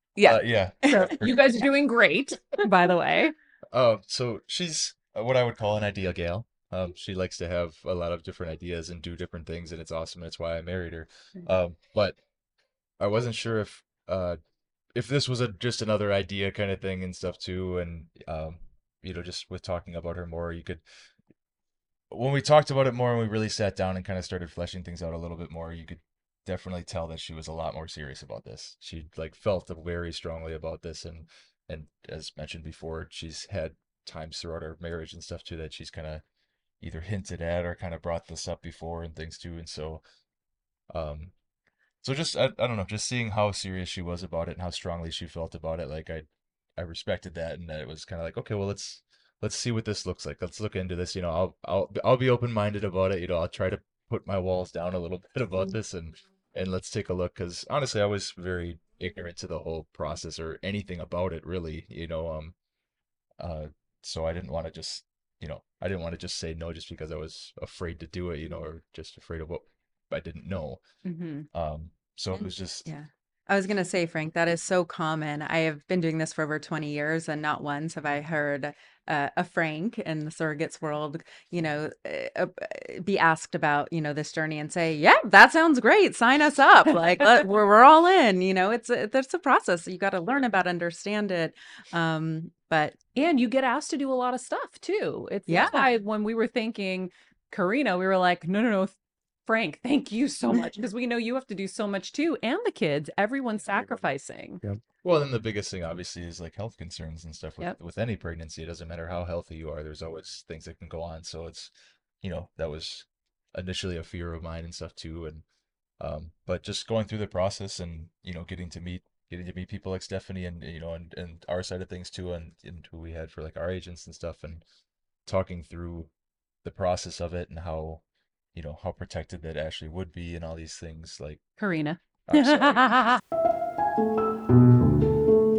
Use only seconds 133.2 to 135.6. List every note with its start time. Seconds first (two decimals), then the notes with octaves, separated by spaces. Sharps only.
133.32 E5
133.45 F5
133.78 G#5
133.98 A3
134.18 E6
134.49 B2
134.81 D2
135.01 A4
135.28 A3